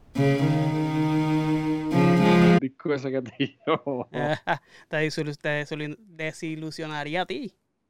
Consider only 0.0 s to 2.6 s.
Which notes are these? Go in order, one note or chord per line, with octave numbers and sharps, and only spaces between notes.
C#3
D#3
C#3 F3
F3 G#3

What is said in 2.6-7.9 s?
disco ese que te dio. te, desilu- te desilu- desilusionaría a ti.